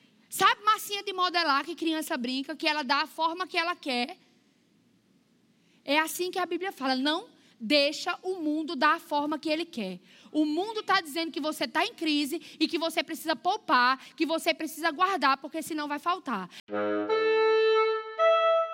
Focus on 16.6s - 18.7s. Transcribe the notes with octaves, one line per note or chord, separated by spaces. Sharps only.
G#2
A4
E5